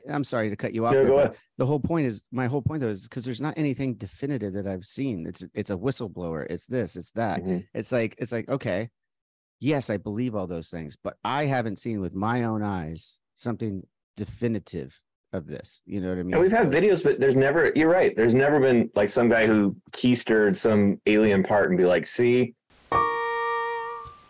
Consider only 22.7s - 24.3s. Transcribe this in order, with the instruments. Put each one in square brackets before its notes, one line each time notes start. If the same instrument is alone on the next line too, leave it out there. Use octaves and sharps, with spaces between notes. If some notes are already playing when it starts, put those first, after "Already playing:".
[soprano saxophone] A#4 [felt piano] C#6 D6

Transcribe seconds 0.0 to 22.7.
I'm sorry to cut you off. No, there, the whole point is, my whole point though is because there's not anything definitive that I've seen. It's, it's a whistleblower. It's this. It's that. Mhm. It's like, it's like, okay, yes, I believe all those things, but I haven't seen with my own eyes something definitive of this. You know what I mean? And we've had videos, but there's never. You're right. There's never been like some guy who keistered some alien part and be like, "See,